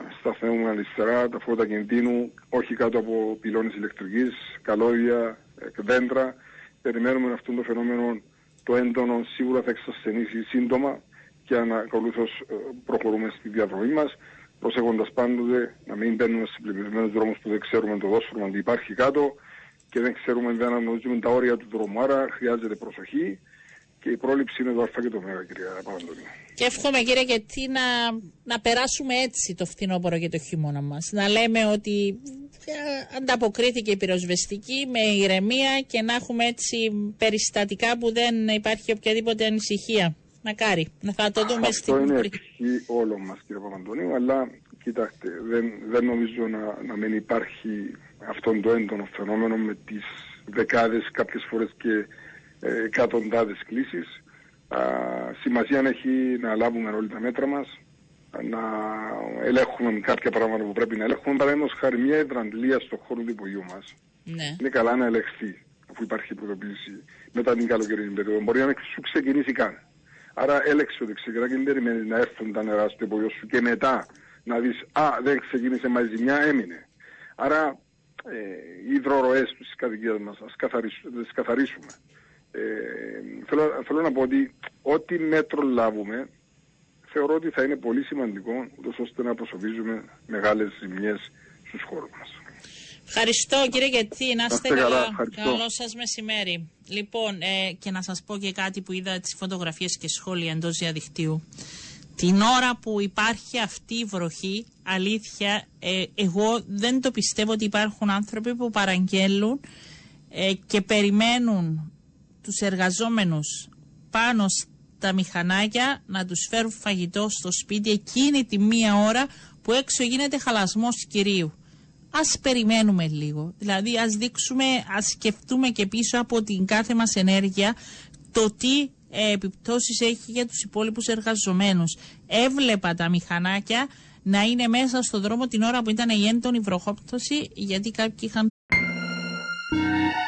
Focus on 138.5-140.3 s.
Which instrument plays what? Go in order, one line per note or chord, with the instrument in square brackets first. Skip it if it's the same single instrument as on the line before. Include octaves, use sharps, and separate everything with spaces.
[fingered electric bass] F3 A#3 B3 [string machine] F6 [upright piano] C7
[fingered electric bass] F#2 B2 [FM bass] D#4 [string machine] F#5 A5 A#5